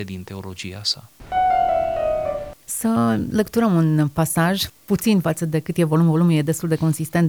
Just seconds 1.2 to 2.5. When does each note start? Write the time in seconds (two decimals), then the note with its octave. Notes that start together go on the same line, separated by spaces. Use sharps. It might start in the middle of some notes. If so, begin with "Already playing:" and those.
1.32 F#5
1.50 F5
1.69 E5
1.96 D#5
2.25 D5